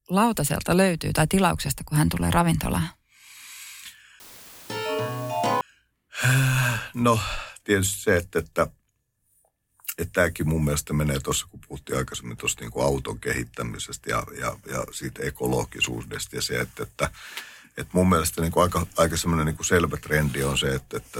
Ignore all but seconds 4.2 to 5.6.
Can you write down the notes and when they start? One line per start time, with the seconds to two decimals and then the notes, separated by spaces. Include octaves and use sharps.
4.70 A4 A#4
4.85 C#4 D#5
4.98 B2
5.30 D#5 F5 A5
5.43 C#3 B3 B4 G5 C6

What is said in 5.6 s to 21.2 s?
No tietysti se, että, että, että tämäkin mun mielestä menee tuossa, kun puhuttiin aikaisemmin tuosta niin auton kehittämisestä ja, ja, ja siitä ekologisuudesta ja se, että, että että mun mielestä niin kuin aika, aika semmoinen niin kuin selvä trendi on se, että, että,